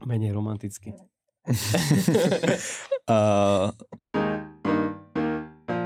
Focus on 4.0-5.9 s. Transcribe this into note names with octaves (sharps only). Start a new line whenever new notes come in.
D#2 D#3 G#3 D#4
G2 D#3 A#3 D#4
D#2 D#3 A#3
A#2 F3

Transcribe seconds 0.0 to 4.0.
Menej romanticky. uh,